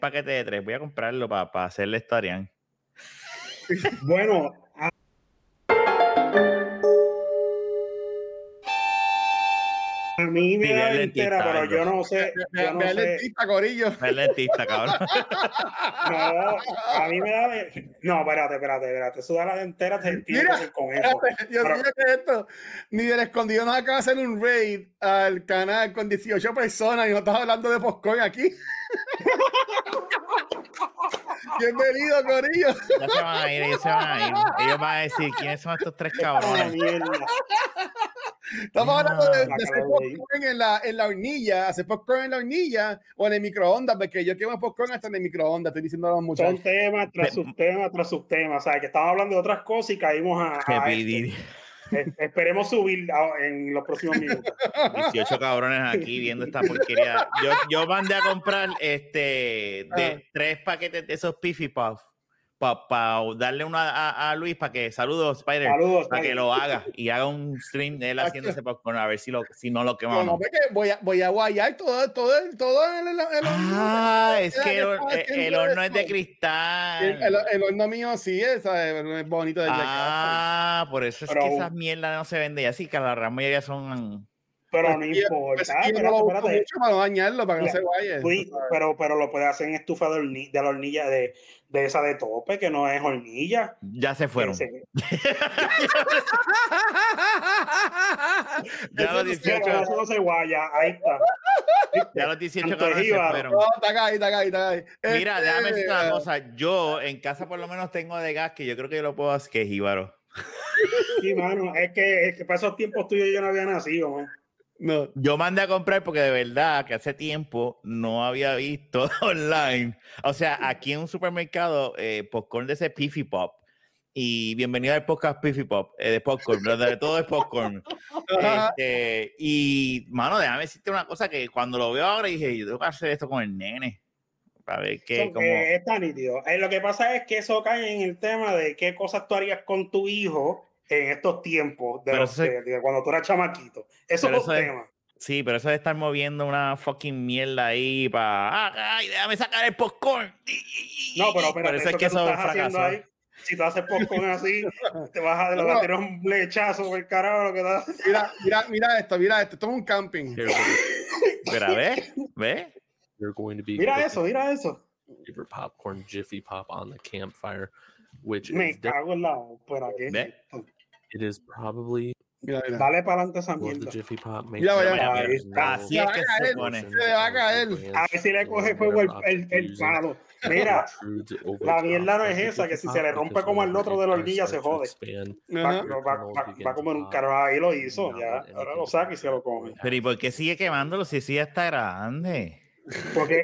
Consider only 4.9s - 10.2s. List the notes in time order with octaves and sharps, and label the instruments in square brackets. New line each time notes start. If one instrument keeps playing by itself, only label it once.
[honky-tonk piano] A4 A#4 C7 [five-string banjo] C5 A5
[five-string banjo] F#4 G4 G#5
F5
D#3 C4 F5
[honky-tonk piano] G#3 D5 A6 [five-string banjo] G4
[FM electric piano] G#4 D5
[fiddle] G5 A5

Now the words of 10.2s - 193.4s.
mí me Sí, da ve entera, pero yo no sé, Ve- yo no ve sé. dentista, Corillo. El dentista, cabrón. No, a mí me da. No, espérate, espérate, espérate. Eso da la entera, te que hacer con eso. espérate, Dios Pero- mío, ¿qué es esto? Ni del escondido nos acaba de hacer un raid al canal con 18 personas y no estás hablando de Postcoin aquí. Bienvenido, Corillo. Ya se van a ir, ellos se van a ir. Ellos van a decir quiénes son estos tres cabrones. Estamos hablando de, de hacer popcorn en la, en la hornilla, hacer popcorn en la hornilla o en el microondas, porque yo quemo popcorn hasta en el microondas, estoy diciendo a los Son muchachos. temas tras subtemas tras subtemas. ¿sabes? Que estamos hablando de otras cosas y caímos a. A Esperemos subir en los próximos minutos. 18 cabrones aquí viendo esta porquería. Yo, yo mandé a comprar este de tres paquetes de esos Piffy Puff para darle uno a, a- Luis para que saludos Spider Saludos, para que lo haga y haga un stream de él haciendo ese popcorn a ver si lo si no lo No, quemamos. no, porque voy a, voy a guayar todo, todo, el- todo el, el, el- Ah, es que el, horno es de cristal. el, horno mío sí es, bonito de Ah, por eso es Pero- que esas mierdas no se venden así, que la gran mayoría son. Pero no Pues, importa. yo no Espérate, lo espérate. mucho para no dañarlo, para que no se guaye. Luis, pero, pero lo puedes hacer en estufa de, horni- de la hornilla de, de esa de tope, que no es hornilla. Ya se fueron. Ese- Ya los Eso 18, eso no se guaya, ahí está. ya los 18 Tanto cabrones se fueron. No, está acá, ahí, está acá, está acá. Mira, Este, déjame decir una cosa. Yo en casa por lo menos tengo de gas que yo creo que yo lo puedo hacer que es jíbaro. Sí, mano, es que, es que para esos tiempos tuyos yo no había nacido, man. No, Yo mandé a comprar porque de verdad que hace tiempo no había visto online. O sea, aquí en un supermercado, eh, popcorn de ese Piffy Pop. Y bienvenido al podcast Piffy Pop, eh, de popcorn, pero de todo es popcorn. Este, y, mano, déjame decirte una cosa que cuando lo veo ahora dije, yo tengo que hacer esto con el nene. Para ver qué, como... está nítido. Eh, lo que pasa es que eso cae en el tema de qué cosas tú harías con tu hijo en estos tiempos, de, Pero los que- de cuando tú eras chamaquito. Eso Pero es un tema. Sí, pero eso de estar moviendo una fucking mierda ahí para. ¡Ay, déjame sacar el popcorn! No, pero espérate, eso es que eso estás haciendo ahí, si tú haces popcorn así, te vas a, a tirar un lechazo por el carajo lo que das. mira, mira, mira esto, mira esto, esto es un camping. Mira, to be Mira eso, mira eso. popcorn Jiffy Pop on the campfire, which Me is de- cago en la ópera. ¿qué Ve. It is probably Mira, mira. Dale para adelante esa mierda. Vaya. Ahí está. Así es que se caer, pone. se le va a caer. A ver si le coge fuego el, el, el palo. Mira, la mierda no es esa, que si se le rompe como al otro de la hornilla, se jode. va, va, va- va a comer un caro. Ahí lo hizo, ya. Ahora lo saca y se lo come. Pero ¿y por qué sigue quemándolo si sí está grande? Porque,